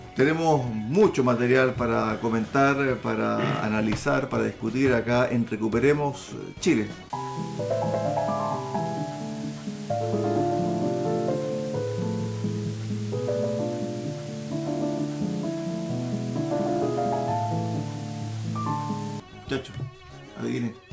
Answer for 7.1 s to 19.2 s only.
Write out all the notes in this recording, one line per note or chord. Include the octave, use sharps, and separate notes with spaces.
C3 G#5 B5
E3 G#3
A2 B4 D5
C5 E5
E3 G#3 E5 G#5
C5 E5
D3 D5 F5
E5 G#5
G#3 B5 D6
A5 C6
C3 G#5 B5
E3 G#3 E5 G#5
D3
A3
D3
G#3
A2 D5 F5
F4 A4
G#3 E4 G#4
D4 F4
D3 D4 F4
D4
F3 A3
E4
C3 D4 F4
E3 A3 F4 A4
D3 A4 C5
A3
A2 G#4 B4
F3 A3
A2
E3 G#3
A2
G#3
B2 G#4 B4
B4 D5
A3
B4 D5
B2 D4 F4
G#3
D3
A3
D3 E4
D4 F4
A3
D4
D3
F3 G#3
D3 E4
F3 A3
B2
G#3
D3 E4
D4 F4
G#3
D4 F4
B2 E4 G#4
D5 F5
G#3
E5 G#5
A2 F5 A5
E3 A3
D3
A3
A2
E3 A3
D6
D3 A5 C6
G#3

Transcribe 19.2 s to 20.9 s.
Muchachos, adivinen,